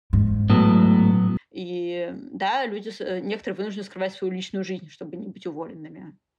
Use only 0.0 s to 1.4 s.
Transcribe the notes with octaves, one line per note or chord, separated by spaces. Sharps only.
G#2
A2 F#3 B3